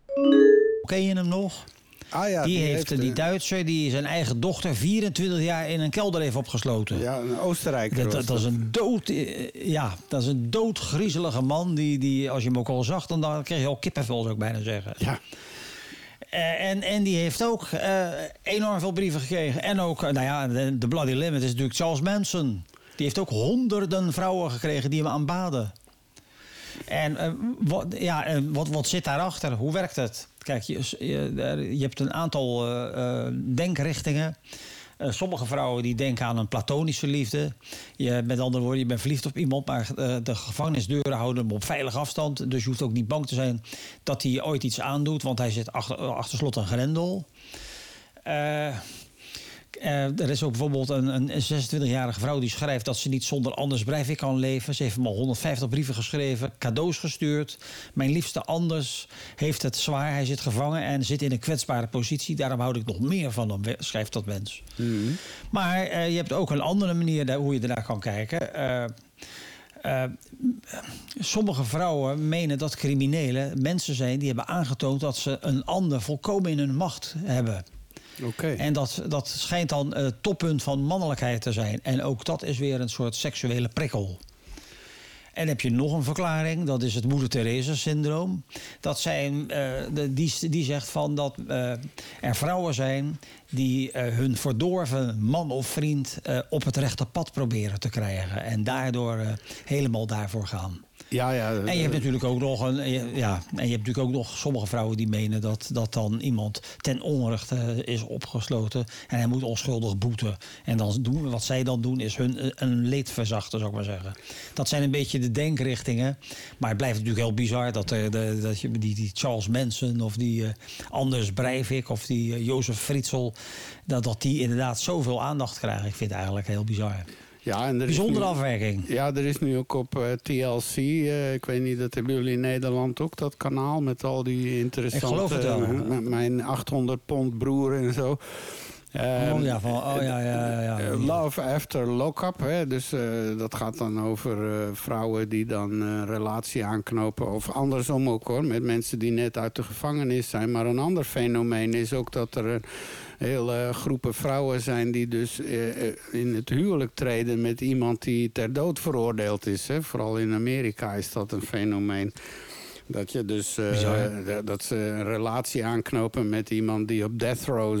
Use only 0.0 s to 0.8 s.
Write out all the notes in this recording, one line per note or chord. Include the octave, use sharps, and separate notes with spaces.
C#5
C#4
D#4
G#4
A4